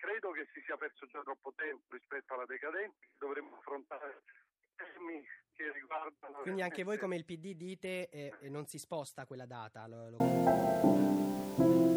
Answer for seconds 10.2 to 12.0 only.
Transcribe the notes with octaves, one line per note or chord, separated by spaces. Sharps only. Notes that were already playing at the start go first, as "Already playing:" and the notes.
Already playing: C3 F3 A#3 F5 A5
E5 G5
C3 G3 D4
C3 F3 C4 E4